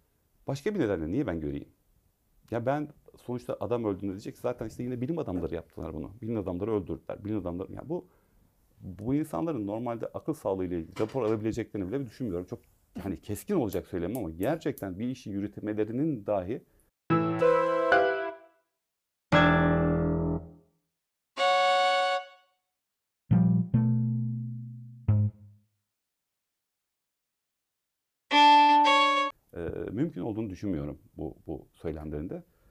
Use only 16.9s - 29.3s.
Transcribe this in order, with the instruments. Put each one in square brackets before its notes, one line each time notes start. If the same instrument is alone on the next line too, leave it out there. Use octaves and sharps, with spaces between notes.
[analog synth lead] A2 [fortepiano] E3 [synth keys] E6
[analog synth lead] E4 [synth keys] B4 E6 [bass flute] C5
[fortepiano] G4 F5 F#6
[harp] E1 D4 E6 G#6 A6
[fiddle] C#5 F#5
[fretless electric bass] A#2 F3 G3
B2 A3
G#2
[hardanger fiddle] D4
C#5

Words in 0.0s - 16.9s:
başka bir nedenle niye ben göreyim? Ya ben sonuçta adam öldüğünde diyecek zaten işte yine bilim adamları yaptılar bunu. Bilim adamları öldürdüler. Bilim adamları ya bu bu insanların normalde akıl sağlığıyla ilgili rapor alabileceklerini bile düşünmüyorum. Çok hani keskin olacak söylemem ama gerçekten bir işi yürütmelerinin dahi